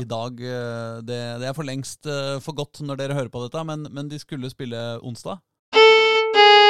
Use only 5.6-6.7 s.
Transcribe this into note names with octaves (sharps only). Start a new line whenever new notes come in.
A4
G#4